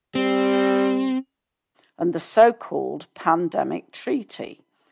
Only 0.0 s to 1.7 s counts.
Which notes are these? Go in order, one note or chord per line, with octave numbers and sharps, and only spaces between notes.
G3 C4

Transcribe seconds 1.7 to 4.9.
and the so called Pandemic Treaty.